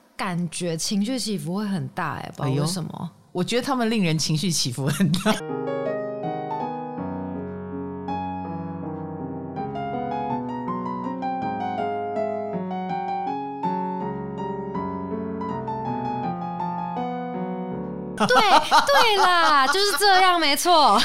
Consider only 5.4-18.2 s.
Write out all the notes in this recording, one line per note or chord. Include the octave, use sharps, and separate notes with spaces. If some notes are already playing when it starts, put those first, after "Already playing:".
Already playing: D#3 A#4
C3 G#4
C#5
G#3 D#5
D#3 F#5
A5
B3 G#5
F#2
C#3
C#3
F#2 G#5
E3
D#3
C3
C#2 G5
F5
B3 F#5
G#5
B2 A5
A#5
F#3 C6
B5
C4 A#5
G5
G#2 G5
F#5
G#3 F5
G#3 E5
F#3
F#5
F#3 G5
G5
C#3 G#5
F#3 A5
C#2 A#5
G3 A#5
F#2 B5
A3
B5
C2 A#5
A5
B2 G#5
G#5
F3 G5
G#5
F3 A5
G#5
B3 F#5
F#3
D2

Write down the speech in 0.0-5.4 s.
感觉情绪起伏会很大哎，不知道为什么、哎？我觉得他们令人情绪起伏很大。